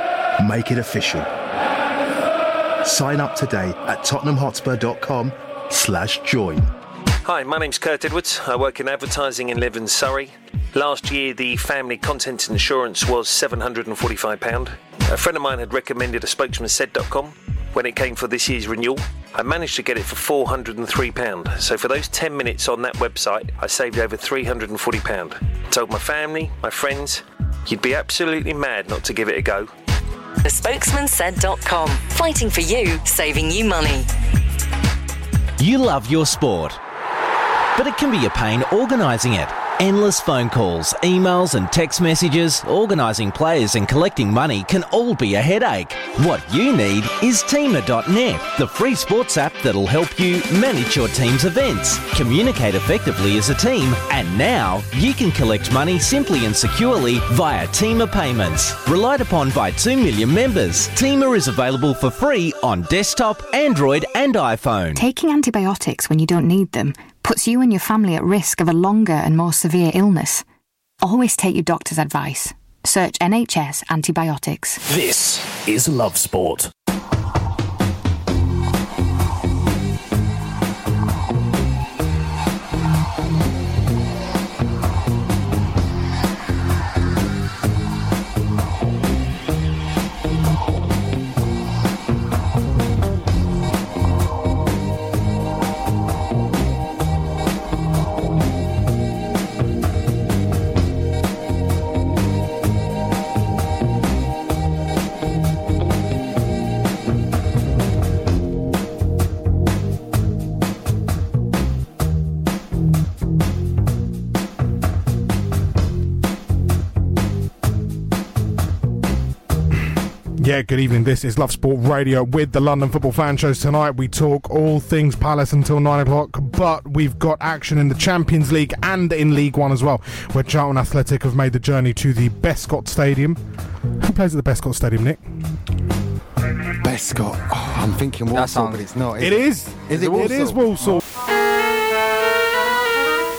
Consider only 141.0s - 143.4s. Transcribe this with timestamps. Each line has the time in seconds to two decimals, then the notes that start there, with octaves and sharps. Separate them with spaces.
141.15 B3
141.27 A#3 G#4
141.59 A4
141.90 A3
142.22 A#4
142.53 A3 B4
142.64 A#3
142.75 B3
142.85 A#4
142.96 C#4
143.06 D#4
143.17 E4